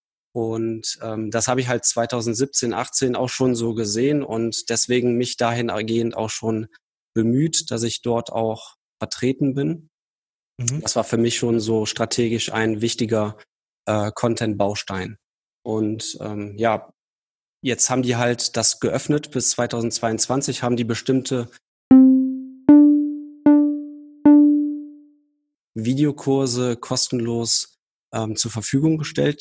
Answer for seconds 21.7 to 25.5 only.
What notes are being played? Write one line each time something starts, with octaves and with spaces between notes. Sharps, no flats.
C4
D4
D4
D4